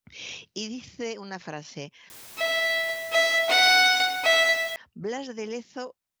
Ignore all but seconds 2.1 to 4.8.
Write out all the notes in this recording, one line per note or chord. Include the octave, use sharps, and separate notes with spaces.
E5
E5
F#5
E5